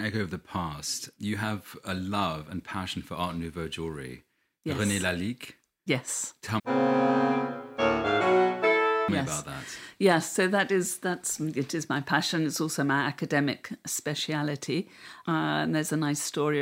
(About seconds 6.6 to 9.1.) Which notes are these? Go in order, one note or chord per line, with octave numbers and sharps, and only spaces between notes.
A#2 C#3 B3 C4
D2 A2 A3 A#3 C#5
G#2 F5
B2 F#3 F#4
E4 A4